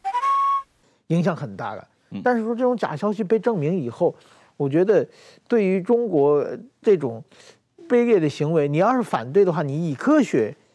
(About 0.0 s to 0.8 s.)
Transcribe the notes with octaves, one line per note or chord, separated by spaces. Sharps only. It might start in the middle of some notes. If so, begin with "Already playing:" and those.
G5
B5
C#6